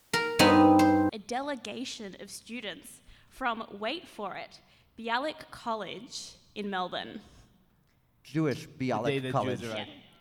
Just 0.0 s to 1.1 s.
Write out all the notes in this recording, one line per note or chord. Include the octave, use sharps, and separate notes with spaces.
A#4
G2 B3 C4 D#4
C5